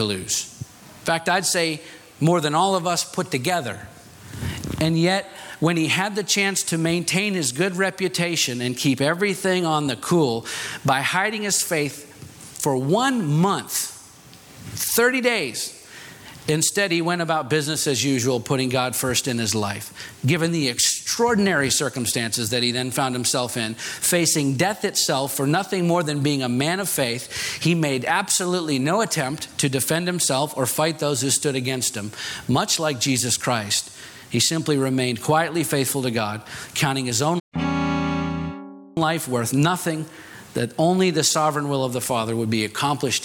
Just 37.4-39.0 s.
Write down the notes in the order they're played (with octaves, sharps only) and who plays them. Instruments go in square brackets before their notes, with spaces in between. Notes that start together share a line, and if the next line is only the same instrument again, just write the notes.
[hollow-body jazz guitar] E2 [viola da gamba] G3 C#4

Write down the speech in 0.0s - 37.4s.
lose. In fact, I'd say more than all of us put together. And yet, when he had the chance to maintain his good reputation and keep everything on the cool by hiding his faith for one month, 30 days, Instead, he went about business as usual, putting God first in his life. Given the extraordinary circumstances that he then found himself in, facing death itself for nothing more than being a man of faith, he made absolutely no attempt to defend himself or fight those who stood against him. Much like Jesus Christ, he simply remained quietly faithful to God, counting his own